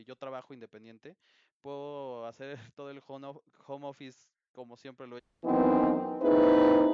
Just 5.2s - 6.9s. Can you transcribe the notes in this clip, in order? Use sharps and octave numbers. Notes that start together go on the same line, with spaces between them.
F#2 D#3 E3 B3 C4 D#4
A#3 C4 D#4 E4 G#4 B4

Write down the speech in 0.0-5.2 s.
yo trabajo independiente, puedo hacer todo el home office como siempre lo he